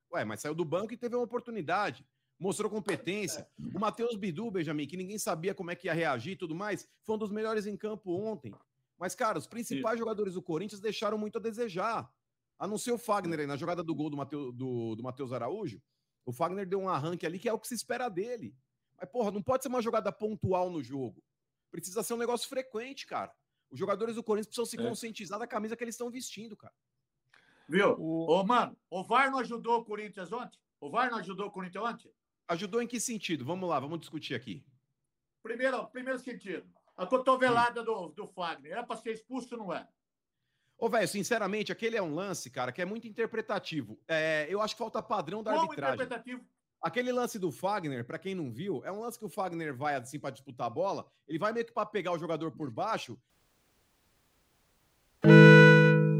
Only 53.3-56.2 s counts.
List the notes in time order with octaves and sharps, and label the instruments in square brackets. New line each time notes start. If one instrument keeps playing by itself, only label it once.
[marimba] D#3 G#3 E4 [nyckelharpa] A4 B4